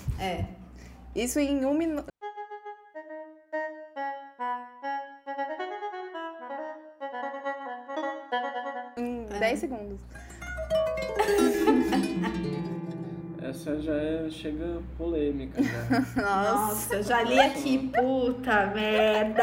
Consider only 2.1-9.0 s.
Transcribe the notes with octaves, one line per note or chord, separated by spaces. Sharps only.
G#4
G#4
G#4
G#4
D#4
D#4
D#4
C#4
B3
C#4
C#4
C#4
D#4
F#4
G#4
G#4
F#4
F#4
E4
B3
C#4
D#4
C#4
B3
C#4
C#4
C#4
C#4
B3
C#4
D#4
C#4
B3
C#4
B3
C#4
B3